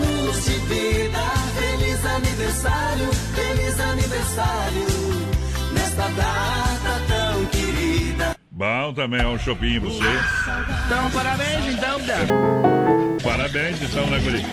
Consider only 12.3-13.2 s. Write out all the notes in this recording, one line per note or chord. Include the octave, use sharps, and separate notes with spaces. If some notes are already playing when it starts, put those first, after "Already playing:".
Already playing: F#2 C3 G#3 G#4
C3 A4
D#3 F#4
E3 A4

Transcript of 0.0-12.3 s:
de vida. Feliz aniversário, feliz aniversário. Nesta data. Bom também, é um shopping pra você. Então, parabéns, então, Dan.